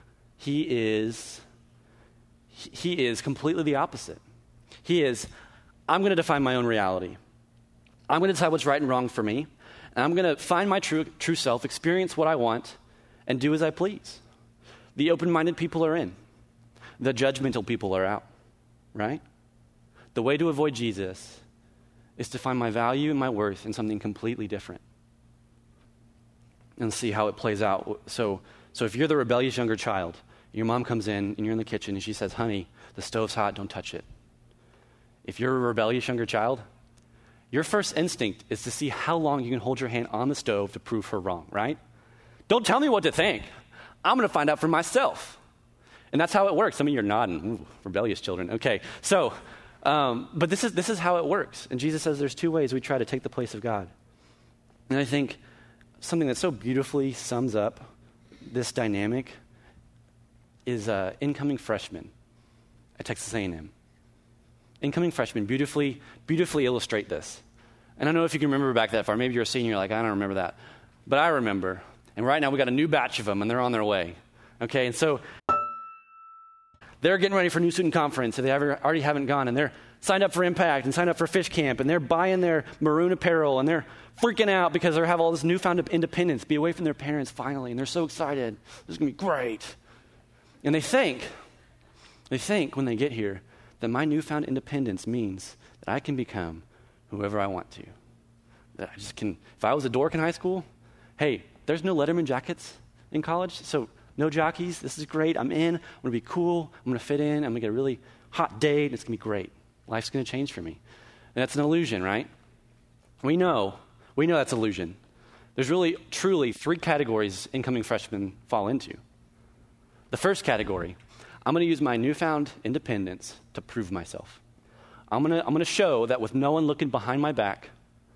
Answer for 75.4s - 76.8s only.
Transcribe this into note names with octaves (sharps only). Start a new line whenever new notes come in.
E6